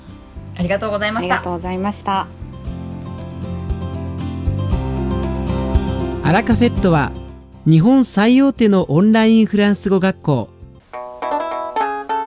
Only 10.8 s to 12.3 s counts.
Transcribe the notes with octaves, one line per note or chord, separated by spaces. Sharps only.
B2
B2 E4
D4
E4
B2
A4
C#3 G#4
C#3 A4